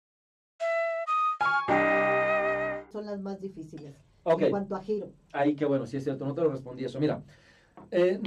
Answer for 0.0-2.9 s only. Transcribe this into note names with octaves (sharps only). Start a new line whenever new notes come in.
E5
D#6
G#5 C#6 F6
C2 D4 G4 D#5